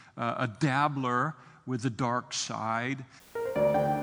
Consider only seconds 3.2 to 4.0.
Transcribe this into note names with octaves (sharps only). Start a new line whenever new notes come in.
A#4
C5
D2 D5
D3 G5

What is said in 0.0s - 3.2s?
uh, a dabbler with the dark side.